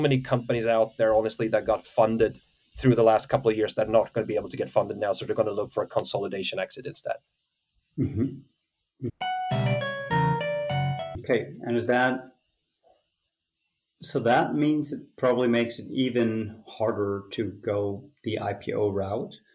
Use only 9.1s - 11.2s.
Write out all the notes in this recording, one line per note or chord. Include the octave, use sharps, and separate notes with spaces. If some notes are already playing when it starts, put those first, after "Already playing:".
F#5
C#2 B2 G3 E5
D5
C#5
E2 C#3 E3 A#4
D5
F#2 C#3 F#5
E5